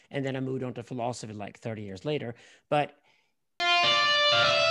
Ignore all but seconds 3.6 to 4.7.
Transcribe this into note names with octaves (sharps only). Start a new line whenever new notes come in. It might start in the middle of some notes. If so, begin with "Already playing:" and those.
Already playing: F4
D5
F5
E5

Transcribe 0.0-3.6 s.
And then I moved on to philosophy like 30 years later. But